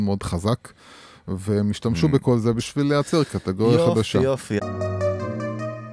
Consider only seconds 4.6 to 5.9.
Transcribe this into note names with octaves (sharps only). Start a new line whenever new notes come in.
G2 F#3 A#3 F#4 D#5
D#5
D5
A#2 A3 D#4 C5
D5
D#5